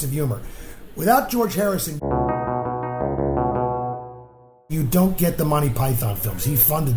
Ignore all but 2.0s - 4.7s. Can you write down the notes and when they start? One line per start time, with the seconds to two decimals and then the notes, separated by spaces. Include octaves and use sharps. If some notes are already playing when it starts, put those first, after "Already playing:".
Already playing: C#2
2.11 B2
2.29 D#4
2.47 B2
2.65 B2
2.83 D#4
3.01 C#2
3.18 C#2
3.37 B2
3.55 B2